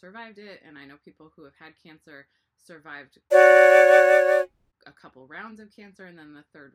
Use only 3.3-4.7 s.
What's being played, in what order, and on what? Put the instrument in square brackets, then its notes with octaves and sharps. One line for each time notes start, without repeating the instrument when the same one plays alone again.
[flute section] F#4 C#5 D5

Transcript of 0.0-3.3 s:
survived it, and I know people who have had cancer, survived